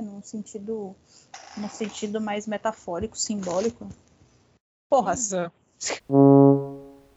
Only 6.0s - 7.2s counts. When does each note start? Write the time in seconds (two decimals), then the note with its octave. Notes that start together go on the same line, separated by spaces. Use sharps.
6.12 C#3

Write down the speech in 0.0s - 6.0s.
Num sentido, num sentido mais metafórico, simbólico. Porra. É.